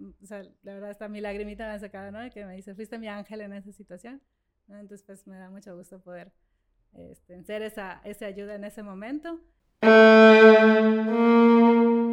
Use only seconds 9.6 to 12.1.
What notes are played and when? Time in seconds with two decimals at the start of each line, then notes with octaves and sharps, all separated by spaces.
9.84 A3
11.11 A#3